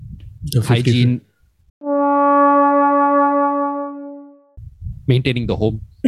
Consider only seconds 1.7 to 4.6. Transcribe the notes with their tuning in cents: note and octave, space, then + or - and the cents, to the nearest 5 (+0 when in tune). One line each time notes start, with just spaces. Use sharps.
C#4 +40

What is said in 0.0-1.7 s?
hygiene